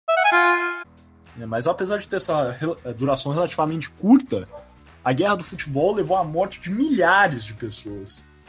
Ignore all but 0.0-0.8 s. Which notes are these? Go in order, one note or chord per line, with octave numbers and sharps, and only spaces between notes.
E5
F#5
G#5
F4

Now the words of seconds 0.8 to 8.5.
É, mas apesar de ter essa é, duração relativamente curta, a guerra do futebol levou à morte de milhares de pessoas.